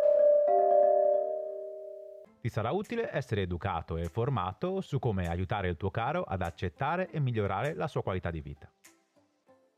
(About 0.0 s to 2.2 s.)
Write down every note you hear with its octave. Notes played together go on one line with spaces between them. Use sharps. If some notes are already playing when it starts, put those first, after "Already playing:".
Already playing: C5 D5 D#5
C5 D5
G4 F5
D#5
D5
G4 D#5
D5
A#4 D#5
G4
D5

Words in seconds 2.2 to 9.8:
ti sarà utile essere educato e formato su come aiutare il tuo caro ad accettare e migliorare la sua qualità di vita.